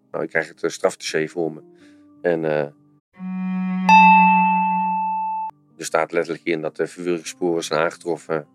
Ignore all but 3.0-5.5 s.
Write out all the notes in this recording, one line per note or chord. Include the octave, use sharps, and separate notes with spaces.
F#3
A5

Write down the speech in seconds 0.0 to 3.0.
Nou, ik krijg het uh, strafdossier voor me. En uh, er